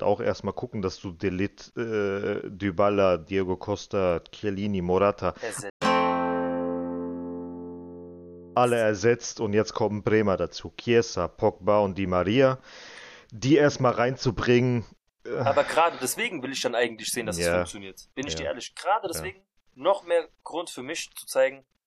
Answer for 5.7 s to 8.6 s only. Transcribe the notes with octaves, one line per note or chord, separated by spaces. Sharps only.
F2 A3 C4 G5